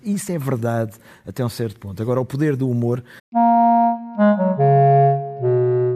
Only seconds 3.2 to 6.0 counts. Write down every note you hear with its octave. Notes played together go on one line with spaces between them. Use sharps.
A#3
G#3
F#3
C#3
B2